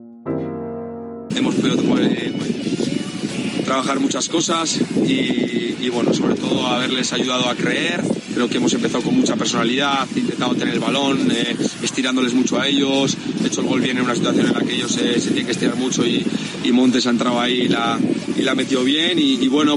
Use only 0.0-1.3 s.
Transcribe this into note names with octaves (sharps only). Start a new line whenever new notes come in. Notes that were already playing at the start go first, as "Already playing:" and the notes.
Already playing: A#2
F#2 D#3 G3 A#3 C4 E4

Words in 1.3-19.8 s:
hemos podido trabajar muchas cosas y, y, bueno, sobre todo haberles ayudado a creer. Creo que hemos empezado con mucha personalidad, intentando tener el balón, eh, estirándoles mucho a ellos. De hecho, el gol viene en una situación en la que ellos eh, se tienen que estirar mucho y, y Montes ha entrado ahí y la, y la metió bien. Y, y bueno,